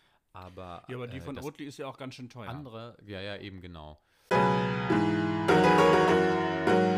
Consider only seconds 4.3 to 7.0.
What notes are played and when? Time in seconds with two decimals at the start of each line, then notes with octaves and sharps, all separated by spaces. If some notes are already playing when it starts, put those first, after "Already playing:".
4.31 C#2 B2 F#3 G#4 B4
4.90 G#2 E3
5.48 E2 D#3 F#3 F#4 A#4
5.63 G#4 B4
5.78 A#4 C#5
5.93 F#4 A#4
6.08 F#2 E3 F#4 A#4
6.67 G#2 F#3 F#4 A#4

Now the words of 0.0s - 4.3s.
Aber, Ja, aber die äh, von Oatly ist ja auch ganz schön teuer. andere, ja, ja, eben genau.